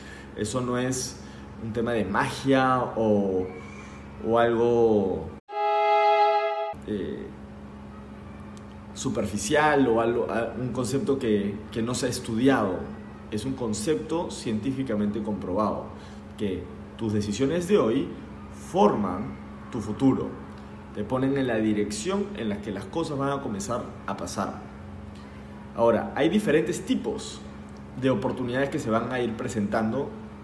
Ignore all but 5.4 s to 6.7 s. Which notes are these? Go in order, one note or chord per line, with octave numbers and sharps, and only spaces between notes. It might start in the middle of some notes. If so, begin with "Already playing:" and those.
G#4 E5